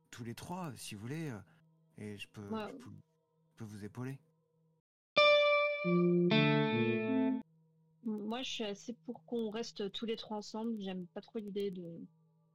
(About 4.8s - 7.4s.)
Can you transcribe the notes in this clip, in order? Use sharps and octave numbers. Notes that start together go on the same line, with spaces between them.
D5
F3
D3 A3
A#2
C4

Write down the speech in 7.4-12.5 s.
Moi, je suis assez pour qu'on reste tous les trois ensemble. J'aime pas trop l'idée de,